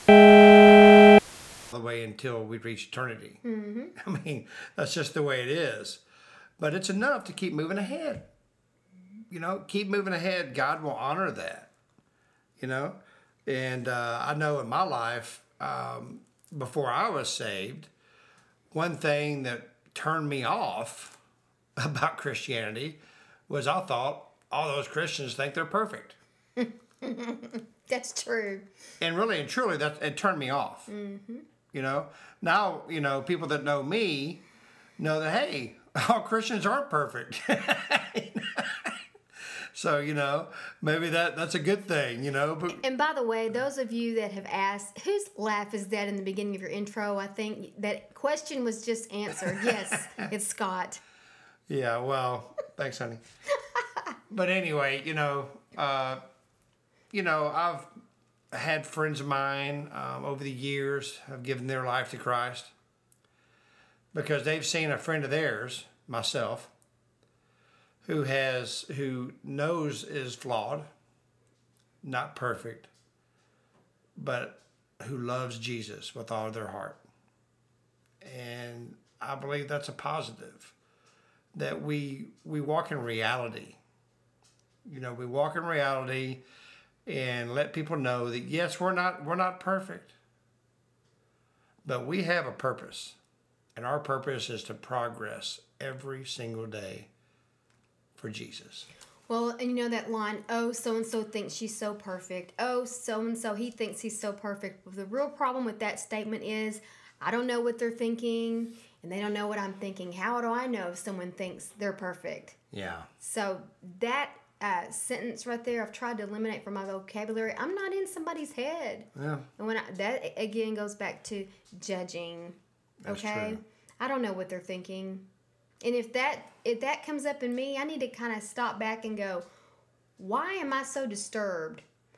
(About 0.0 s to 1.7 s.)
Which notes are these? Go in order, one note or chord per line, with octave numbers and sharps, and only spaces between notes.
G#3 E5 G5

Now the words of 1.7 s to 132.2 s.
the way until we reach eternity. Mm-hmm. I mean, that's just the way it is but it's enough to keep moving ahead. You know, keep moving ahead. God will honor that. You know, and uh, I know in my life, um, before I was saved, one thing that turned me off about Christianity was I thought all those Christians think they're perfect. That's true. And really and truly, that it turned me off. Mm-hmm. You know, now you know people that know me know that hey, all Christians aren't perfect. so you know, maybe that that's a good thing. You know, but And by the way, those of you that have asked, whose laugh is that in the beginning of your intro? I think that question was just answered. Yes, it's Scott. Yeah, well, thanks, honey. but anyway, you know, uh, you know, I've had friends of mine um, over the years have given their life to Christ because they've seen a friend of theirs, myself, who has who knows is flawed, not perfect, but who loves Jesus with all their heart. And I believe that's a positive that we we walk in reality. You know, we walk in reality and let people know that yes, we're not we're not perfect. But we have a purpose. And our purpose is to progress every single day for Jesus. Well, and you know that line, oh, so and so thinks she's so perfect. Oh, so and so, he thinks he's so perfect. The real problem with that statement is I don't know what they're thinking and they don't know what I'm thinking. How do I know if someone thinks they're perfect? Yeah. So that uh, sentence right there, I've tried to eliminate from my vocabulary. I'm not in somebody's head. Yeah. And when I, that again goes back to judging. That's okay, true. I don't know what they're thinking, and if that if that comes up in me, I need to kind of stop back and go, why am I so disturbed?